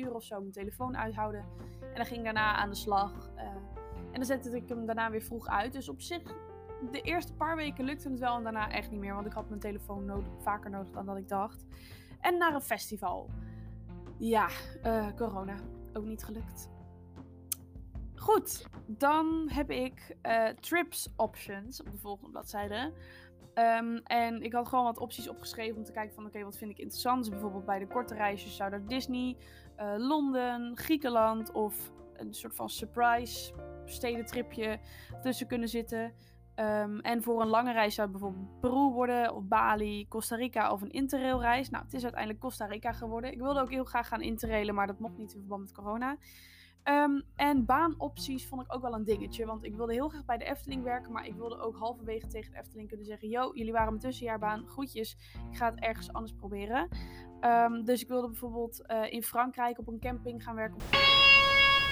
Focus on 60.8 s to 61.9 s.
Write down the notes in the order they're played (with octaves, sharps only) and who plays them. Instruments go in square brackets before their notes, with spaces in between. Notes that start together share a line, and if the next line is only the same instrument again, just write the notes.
[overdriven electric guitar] C#5